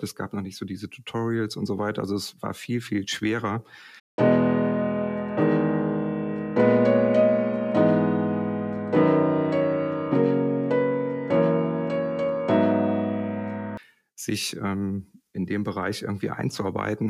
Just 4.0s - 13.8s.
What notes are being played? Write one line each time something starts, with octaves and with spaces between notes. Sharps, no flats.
E2 B2 G#3 B3 D#5
E2 D#3 G#3
A#2 G#3 B3 B4
C#5
D#5
G#2 E3 G#3 B3 D#5
F#2 D#3 F#3 B4
C#5
C#3 F#3 A#3
B4
F#2 E3 A#3 C#5
C#5
C#5
G#2 F#3 B3 E5